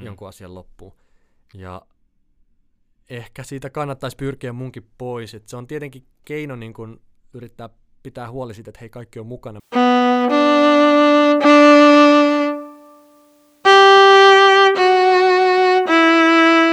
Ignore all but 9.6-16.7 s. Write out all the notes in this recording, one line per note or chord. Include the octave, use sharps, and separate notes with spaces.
B3
D4
D4
G4
F#4
E4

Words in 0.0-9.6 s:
jonkun asian loppuun. Ja ehkä siitä kannattaisi pyrkiä munkin pois. Et se on tietenkin keino niin kuin yrittää pitää huoli siitä, että hei kaikki on mukana.